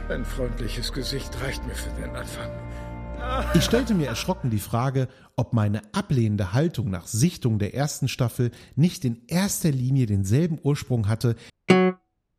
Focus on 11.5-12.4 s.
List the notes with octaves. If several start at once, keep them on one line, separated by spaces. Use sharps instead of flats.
F#3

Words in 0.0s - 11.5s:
Ein freundliches Gesicht reicht mir für den Anfang. Ich stellte mir erschrocken die Frage, ob meine ablehnende Haltung nach Sichtung der ersten Staffel nicht in erster Linie denselben Ursprung hatte,